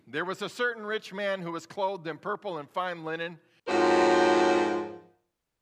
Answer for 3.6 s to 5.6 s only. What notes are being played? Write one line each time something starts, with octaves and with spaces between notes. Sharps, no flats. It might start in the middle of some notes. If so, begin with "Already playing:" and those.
F2 G#2 F3 F#3 A#4 C5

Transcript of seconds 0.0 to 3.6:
There was a certain rich man who was clothed in purple and fine linen